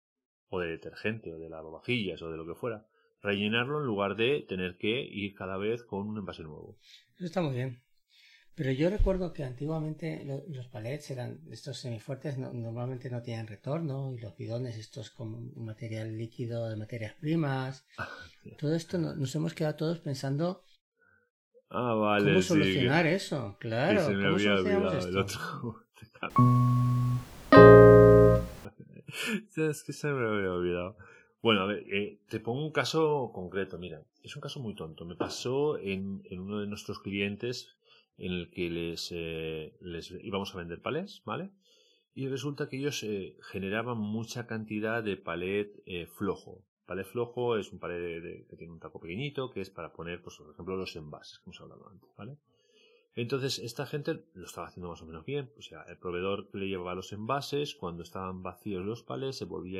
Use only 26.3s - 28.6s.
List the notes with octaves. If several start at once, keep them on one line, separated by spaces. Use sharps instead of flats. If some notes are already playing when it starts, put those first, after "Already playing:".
B2 C#6
A#1 C#4 G#4 C5 D#5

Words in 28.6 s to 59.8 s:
es que se me había olvidado. Bueno, a ver, eh, te pongo un caso concreto. Mira, es un caso muy tonto. Me pasó en, en uno de nuestros clientes en el que les, eh, les íbamos a vender palés, ¿vale? Y resulta que ellos eh, generaban mucha cantidad de palet eh, flojo. Palet flojo es un palet que tiene un taco pequeñito, que es para poner, pues, por ejemplo, los envases que hemos hablado antes, ¿vale? Entonces, esta gente lo estaba haciendo más o menos bien. O sea, el proveedor le llevaba los envases, cuando estaban vacíos los palés, se volvía